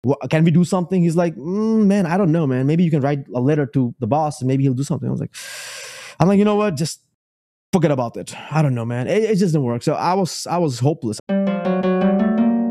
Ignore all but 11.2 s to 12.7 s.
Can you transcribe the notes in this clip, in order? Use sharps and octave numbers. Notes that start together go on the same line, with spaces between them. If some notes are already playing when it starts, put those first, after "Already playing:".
G3
F3
F#3
F#3
G3
A3
A#3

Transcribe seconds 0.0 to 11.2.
can we do something? He's like, mm, man, I don't know, man. Maybe you can write a letter to the boss and maybe he'll do something. I was like, I'm like, you know what? Just forget about it. I don't know, man. It, it, just didn't work. So I was I was hopeless.